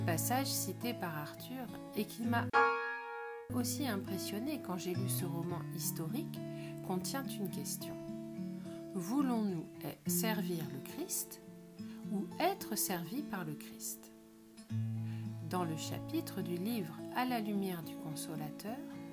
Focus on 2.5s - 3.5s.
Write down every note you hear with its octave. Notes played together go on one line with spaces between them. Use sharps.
A#4 G#5 C#6 D6 F6